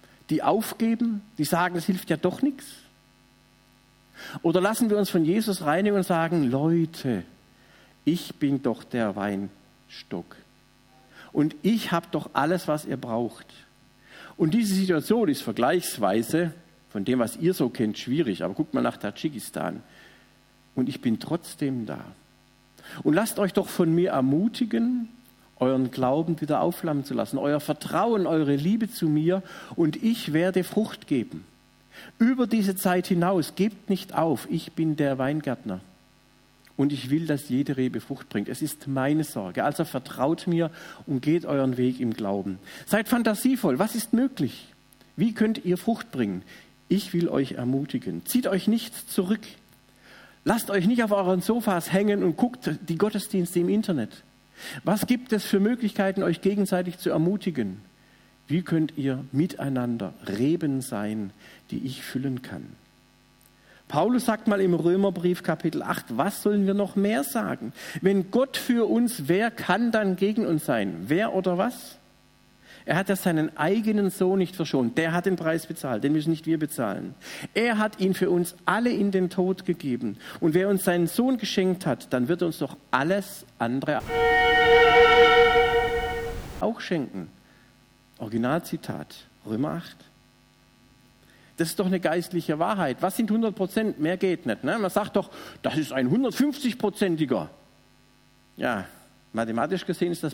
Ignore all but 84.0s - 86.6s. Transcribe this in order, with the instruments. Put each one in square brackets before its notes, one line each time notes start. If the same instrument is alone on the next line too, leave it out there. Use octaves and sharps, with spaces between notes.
[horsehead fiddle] A#4 F#5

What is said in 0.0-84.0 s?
die aufgeben, die sagen, es hilft ja doch nichts? Oder lassen wir uns von Jesus reinigen und sagen, Leute, ich bin doch der Weinstock und ich habe doch alles, was ihr braucht. Und diese Situation ist vergleichsweise von dem, was ihr so kennt, schwierig. Aber guckt mal nach Tadschikistan. Und ich bin trotzdem da. Und lasst euch doch von mir ermutigen, euren Glauben wieder aufflammen zu lassen, euer Vertrauen, eure Liebe zu mir. Und ich werde Frucht geben. Über diese Zeit hinaus, gebt nicht auf, ich bin der Weingärtner und ich will, dass jede Rebe Frucht bringt. Es ist meine Sorge. Also vertraut mir und geht euren Weg im Glauben. Seid fantasievoll. Was ist möglich? Wie könnt ihr Frucht bringen? Ich will euch ermutigen. Zieht euch nicht zurück. Lasst euch nicht auf euren Sofas hängen und guckt die Gottesdienste im Internet. Was gibt es für Möglichkeiten, euch gegenseitig zu ermutigen? Wie könnt ihr miteinander Reben sein, die ich füllen kann? Paulus sagt mal im Römerbrief Kapitel 8, was sollen wir noch mehr sagen? Wenn Gott für uns, wer kann dann gegen uns sein? Wer oder was? Er hat ja seinen eigenen Sohn nicht verschont. Der hat den Preis bezahlt. Den müssen nicht wir bezahlen. Er hat ihn für uns alle in den Tod gegeben. Und wer uns seinen Sohn geschenkt hat, dann wird er uns doch alles andere